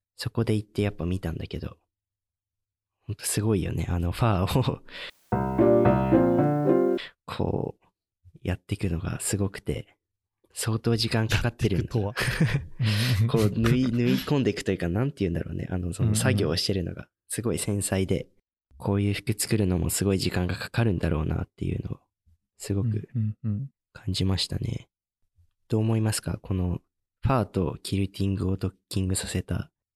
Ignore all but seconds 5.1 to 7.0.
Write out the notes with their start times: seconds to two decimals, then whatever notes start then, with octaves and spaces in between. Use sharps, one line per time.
5.32 C2
5.58 A#2 G3 D4
5.85 C2
6.12 A#2 F3 C4 F4
6.38 D3
6.64 G3 C4 F4